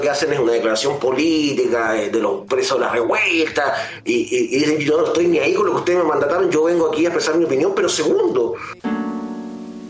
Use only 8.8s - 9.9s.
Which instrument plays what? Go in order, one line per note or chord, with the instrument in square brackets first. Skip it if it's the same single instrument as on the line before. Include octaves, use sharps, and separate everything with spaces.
[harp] F#3 A3 A#3 C#4 D4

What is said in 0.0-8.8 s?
que hacen es una declaración política eh, de los presos de la revuelta y, y- y dicen yo no estoy ni ahí con lo que ustedes me mandataron, yo vengo aquí a expresar mi opinión, pero segundo,